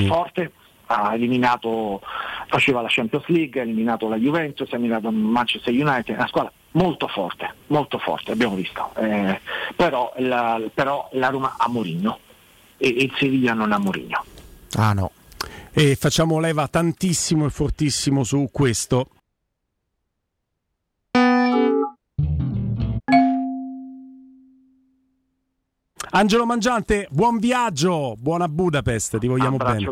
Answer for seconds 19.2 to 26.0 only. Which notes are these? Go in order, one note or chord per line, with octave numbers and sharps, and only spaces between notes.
B3 G5 A6
C#4 G4 A4
D#2 D3
C3 F3 A3 D4
D1 A#2 G3
B1 F2 A2 A#3
C4 F5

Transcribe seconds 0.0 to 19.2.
è forte, ha eliminato, faceva la Champions League, ha eliminato la Juventus, ha eliminato Manchester United, una squadra molto forte, molto forte, abbiamo visto. Eh, però, la, però la Roma ha Mourinho e, e il Siviglia non ha Mourinho. Ah no. E facciamo leva tantissimo e fortissimo su questo.